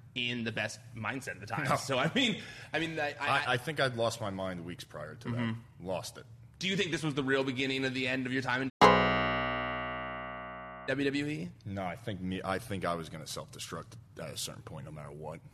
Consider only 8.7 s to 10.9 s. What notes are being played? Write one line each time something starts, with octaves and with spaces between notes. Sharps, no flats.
B1 G#4 B4 C5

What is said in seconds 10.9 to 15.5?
WWE? No, I think me. I think I was going to self-destruct at a certain point, no matter what.